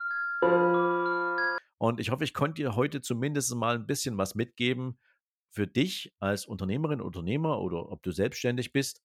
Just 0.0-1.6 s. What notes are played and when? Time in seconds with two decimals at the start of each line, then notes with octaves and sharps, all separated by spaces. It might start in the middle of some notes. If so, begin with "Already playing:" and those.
Already playing: F6
0.11 G#6
0.42 F3 B5
0.74 D6
1.06 F6
1.38 G#6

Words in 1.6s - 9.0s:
Und ich hoffe, ich konnte dir heute zumindest mal ein bisschen was mitgeben, für dich als Unternehmerin, Unternehmer oder ob du selbstständig bist,